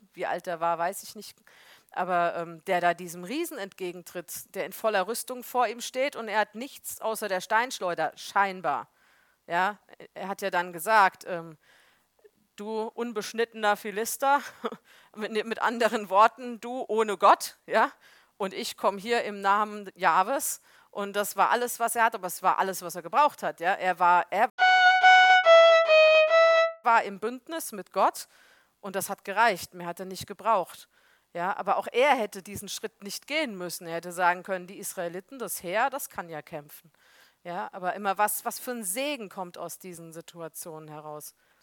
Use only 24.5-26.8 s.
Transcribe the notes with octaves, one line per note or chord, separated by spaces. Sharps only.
F#5
F#5
E5
D#5
E5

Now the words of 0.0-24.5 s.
wie alt er war, weiß ich nicht, aber ähm, der da diesem Riesen entgegentritt, der in voller Rüstung vor ihm steht und er hat nichts außer der Steinschleuder, scheinbar. Ja, er hat ja dann gesagt, ähm, du unbeschnittener Philister, mit, mit, anderen Worten, du ohne Gott, ja, und ich komme hier im Namen Jahwes. Und das war alles, was er hat, aber es war alles, was er gebraucht hat. Ja. Er, war, er